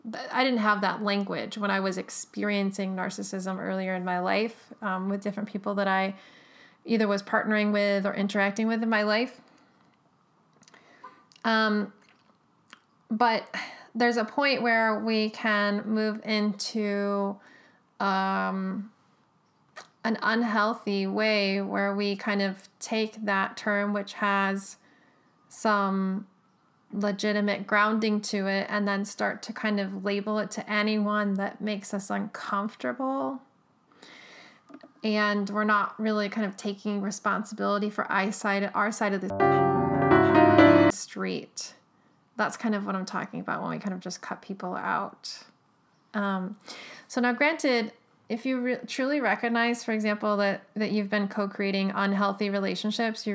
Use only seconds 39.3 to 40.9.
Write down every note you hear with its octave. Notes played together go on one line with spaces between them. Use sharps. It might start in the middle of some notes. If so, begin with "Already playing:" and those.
Already playing: G2
C#3 F4 G4
F#3
E2
C#3
G4
G#2 E4 F#4
G#2
D#4 F4
G#2
D4 E4
F3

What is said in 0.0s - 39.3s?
I didn't have that language when I was experiencing narcissism earlier in my life um, with different people that I either was partnering with or interacting with in my life. Um, but there's a point where we can move into um, an unhealthy way where we kind of take that term, which has some legitimate grounding to it, and then start to kind of label it to anyone that makes us uncomfortable. And we're not really kind of taking responsibility for our side, our side of the